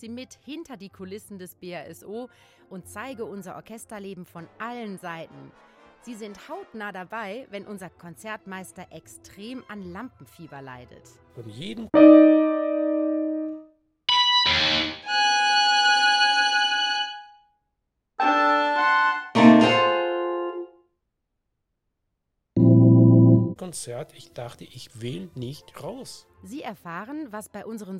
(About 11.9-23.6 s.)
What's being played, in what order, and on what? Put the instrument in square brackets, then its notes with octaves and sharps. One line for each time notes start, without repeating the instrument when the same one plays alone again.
[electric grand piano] D#4 D5 D#5
[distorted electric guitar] B5
D#2
[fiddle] G#5 F#6
[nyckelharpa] D4 [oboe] A4 [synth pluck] G5 [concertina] A5
[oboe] F#5 [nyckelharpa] C6
[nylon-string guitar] C3 A3 A#3 D#4 A5
F4 G#4 A4 B4 C5 F#5
[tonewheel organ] A#2 F3 G3 C4 E4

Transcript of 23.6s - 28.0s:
Konzert, ich dachte, ich will nicht raus. Sie erfahren, was bei unseren